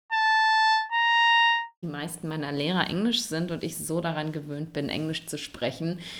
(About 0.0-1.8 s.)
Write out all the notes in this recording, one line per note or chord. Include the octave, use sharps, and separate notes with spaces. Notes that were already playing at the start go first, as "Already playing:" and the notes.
A5
A#5